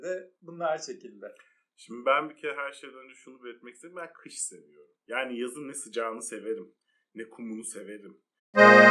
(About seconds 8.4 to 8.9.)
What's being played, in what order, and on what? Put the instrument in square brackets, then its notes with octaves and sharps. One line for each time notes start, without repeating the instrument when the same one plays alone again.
[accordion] A#2 G#3 C5 D#5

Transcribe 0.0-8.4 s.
de bunlar çekildi. Şimdi ben bir kere her şeyden önce şunu belirtmek istedim. Ben kış seviyorum. Yani yazın ne sıcağını severim, ne kumunu severim,